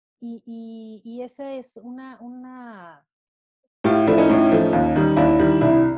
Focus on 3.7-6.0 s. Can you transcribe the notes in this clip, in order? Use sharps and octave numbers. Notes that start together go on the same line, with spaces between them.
A2 F4 G4
F3 A3 D4 E4
C#4 D#4
A2
F3 A3
D#2
D#3 G3
D#2 D4 E4
D#3 G3
C2 D4 E4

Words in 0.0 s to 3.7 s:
Y, y, y esa es una, una,